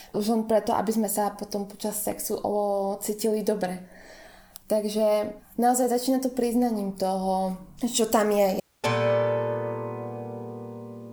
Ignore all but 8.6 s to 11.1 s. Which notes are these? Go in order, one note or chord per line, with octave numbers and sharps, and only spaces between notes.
A#2 G3 B3 A4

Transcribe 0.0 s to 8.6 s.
už len preto, aby sme sa potom počas sexu o, cítili dobre. Takže naozaj začína to priznaním toho, čo tam je.